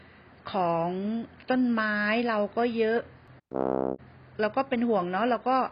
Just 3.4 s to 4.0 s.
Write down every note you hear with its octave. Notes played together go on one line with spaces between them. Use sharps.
C2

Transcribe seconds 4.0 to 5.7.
เราก็เป็นห่วงเนาะเราก็